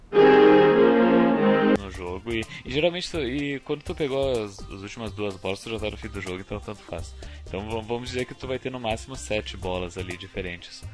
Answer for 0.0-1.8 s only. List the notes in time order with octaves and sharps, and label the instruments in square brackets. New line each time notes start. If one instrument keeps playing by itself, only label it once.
[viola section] D#3 G3 C4 G#4
F3 A#3 C#4
D#3 G#3 C4